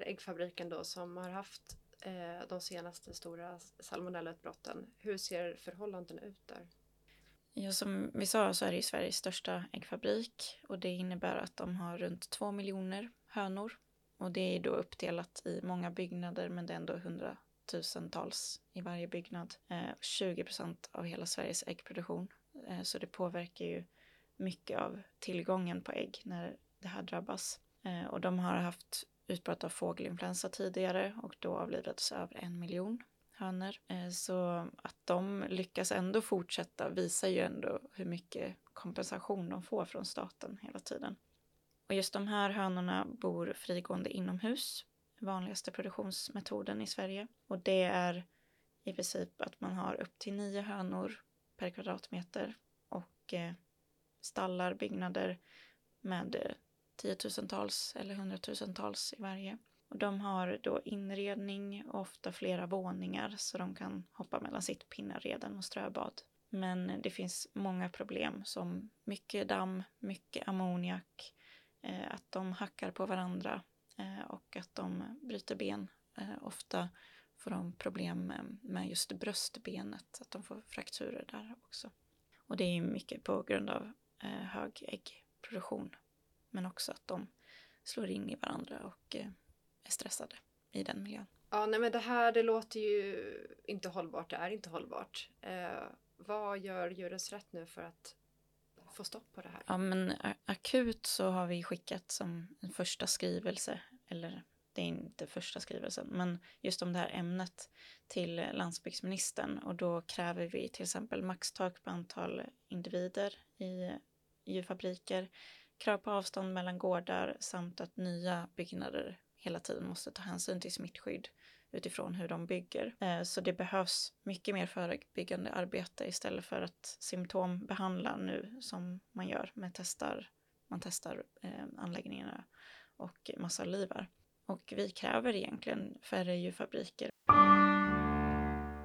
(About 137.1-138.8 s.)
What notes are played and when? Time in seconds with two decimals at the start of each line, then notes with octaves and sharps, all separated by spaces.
137.29 G3 D4 D6
137.89 D2